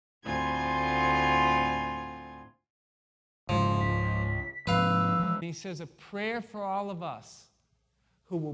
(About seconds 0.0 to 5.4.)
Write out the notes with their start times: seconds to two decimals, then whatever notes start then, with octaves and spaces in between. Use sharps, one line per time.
0.24 D2 A2 C4 F4 G#5 G#6
3.49 F1 G#2 C#3 F3 G#3
3.80 C#2 B6
4.67 G#2 C3 F3 B4 F5 E6
5.19 E3 G#3